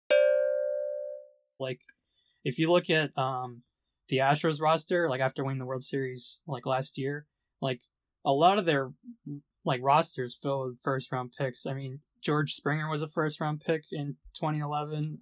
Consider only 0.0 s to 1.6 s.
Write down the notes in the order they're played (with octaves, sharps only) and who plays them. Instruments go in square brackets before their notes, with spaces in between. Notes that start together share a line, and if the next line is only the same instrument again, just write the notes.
[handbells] C5 D5